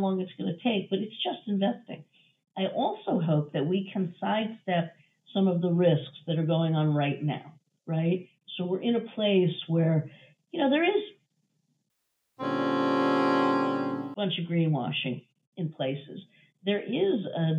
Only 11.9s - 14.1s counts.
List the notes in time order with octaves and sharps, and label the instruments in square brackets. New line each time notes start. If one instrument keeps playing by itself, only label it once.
[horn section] A#2 D3 G3 C4 C#4